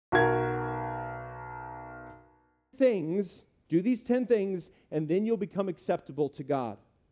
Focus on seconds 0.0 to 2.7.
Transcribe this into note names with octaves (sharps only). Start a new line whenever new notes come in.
B1 F#4 A#4 G#6